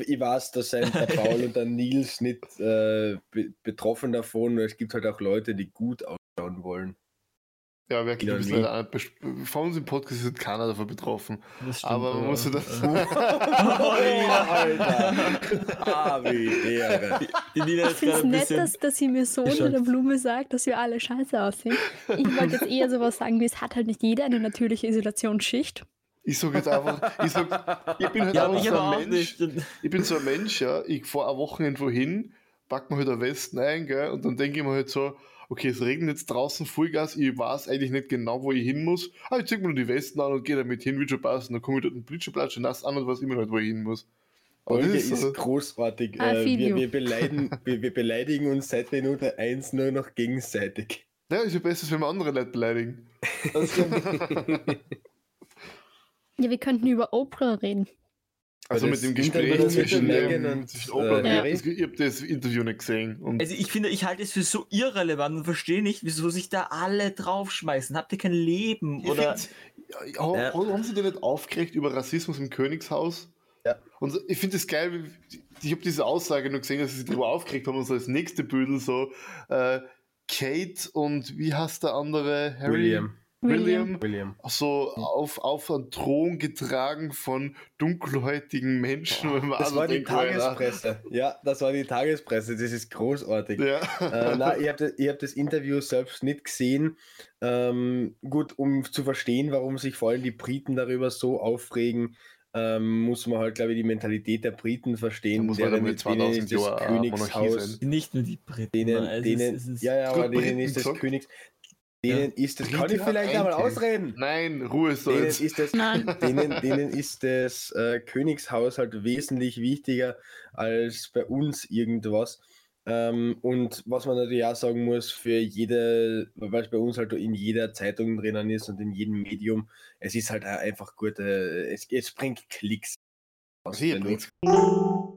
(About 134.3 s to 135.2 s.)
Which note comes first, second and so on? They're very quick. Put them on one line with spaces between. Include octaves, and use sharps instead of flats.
F3 F#4 G4 G3 A4